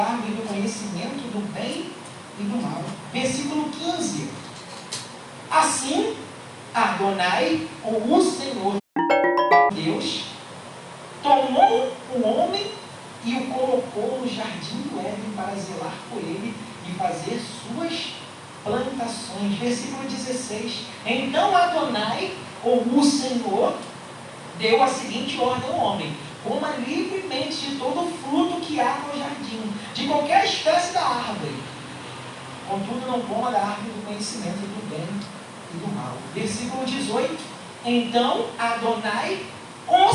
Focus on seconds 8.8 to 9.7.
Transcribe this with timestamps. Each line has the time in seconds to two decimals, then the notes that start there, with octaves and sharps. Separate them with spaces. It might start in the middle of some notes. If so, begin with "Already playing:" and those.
8.96 D4 E4
9.10 B4 C#5 D5 G5
9.24 F4
9.37 D5 B5
9.51 G#4 F5 G#5 B5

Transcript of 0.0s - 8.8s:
árvore do conhecimento do bem e do mal. Versículo 15. Assim, Adonai, ou o Senhor